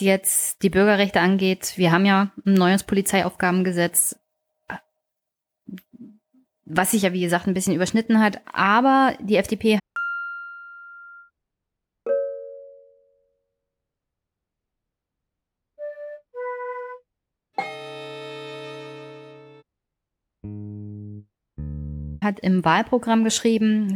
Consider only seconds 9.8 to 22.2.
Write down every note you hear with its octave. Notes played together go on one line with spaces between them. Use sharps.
F6
A#4 C#5
D5
B4
C#3 D#4 A4 D#5 G5
G#2
D2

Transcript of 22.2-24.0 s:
hat im Wahlprogramm geschrieben,